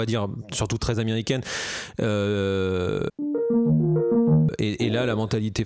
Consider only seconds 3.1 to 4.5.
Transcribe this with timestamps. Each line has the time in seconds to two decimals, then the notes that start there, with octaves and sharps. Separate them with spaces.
3.19 D4
3.35 A#4
3.50 A#3
3.65 D#3
3.80 F4
3.96 A#4
4.11 A#3
4.27 D#3